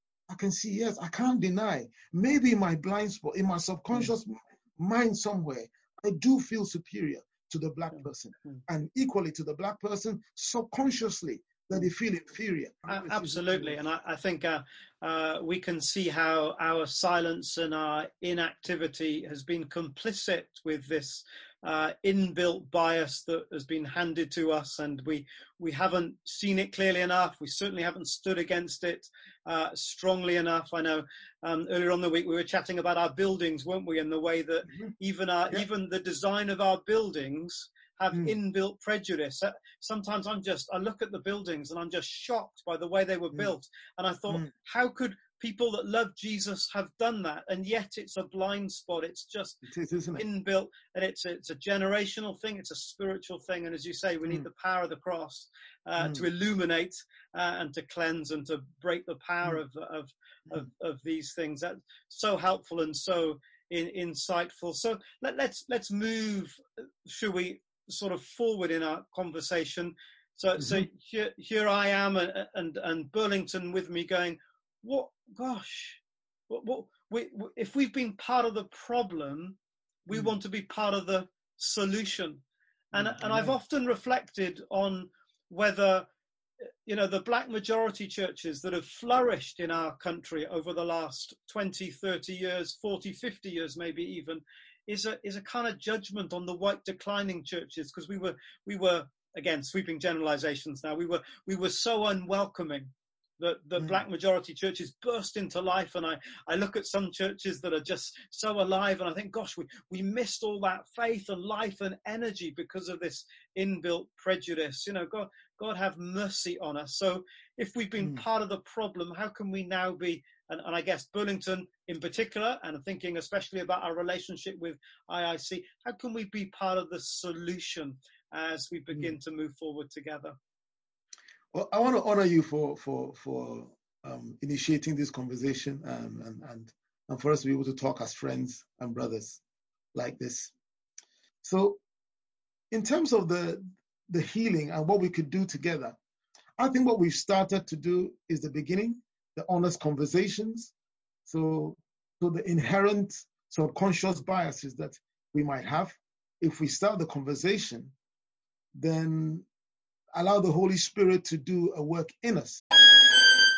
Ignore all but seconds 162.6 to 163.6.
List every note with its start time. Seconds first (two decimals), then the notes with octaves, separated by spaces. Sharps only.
162.73 G#6
163.13 G6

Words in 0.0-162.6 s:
I can see, yes, I can't deny. Maybe my blind spot, in my subconscious mm. Mind somewhere, I do feel superior to the black mm. person. Mm. And equally to the black person, subconsciously, that they feel inferior. Absolutely, and I, I think uh, uh, we can see how our silence and our inactivity has been complicit with this uh, inbuilt bias that has been handed to us, and we we haven't seen it clearly enough. We certainly haven't stood against it uh, strongly enough. I know um, earlier on the week we were chatting about our buildings, weren't we, and the way that mm-hmm. even our yeah. even the design of our buildings have mm. inbuilt prejudice. Uh, sometimes I'm just, I look at the buildings and I'm just shocked by the way they were mm. built. And I thought, mm. how could people that love Jesus have done that? And yet it's a blind spot. It's just it is, inbuilt and it's a, it's a generational thing. It's a spiritual thing. And as you say, we need hmm. the power of the cross uh, hmm. to illuminate uh, and to cleanse and to break the power hmm. of, of, of, of these things. That's so helpful and so in, insightful. So let, let's let's move. Should we sort of forward in our conversation. So, mm-hmm. so here, here I am and, and, and Burlington with me going, what, gosh, what, what, we, if we've been part of the problem, we mm want to be part of the solution. And, mm-hmm. and I've often reflected on whether, you know, the black majority churches that have flourished in our country over the last 20, 30 years, 40, 50 years, maybe even, is a is a kind of judgment on the white declining churches because we were we were again sweeping generalizations now we were we were so unwelcoming that the mm. black majority churches burst into life and I, I look at some churches that are just so alive and I think gosh we, we missed all that faith and life and energy because of this inbuilt prejudice you know God God have mercy on us so if we've been mm. part of the problem how can we now be and, and I guess Burlington in particular, and thinking especially about our relationship with IIC, how can we be part of the solution as we begin mm. to move forward together? Well, I want to honor you for for for um, initiating this conversation um, and and and for us to be able to talk as friends and brothers like this. So, in terms of the the healing and what we could do together, I think what we've started to do is the beginning the honest conversations. So, so the inherent subconscious biases that we might have, if we start the conversation, then allow the Holy Spirit to do a work in us.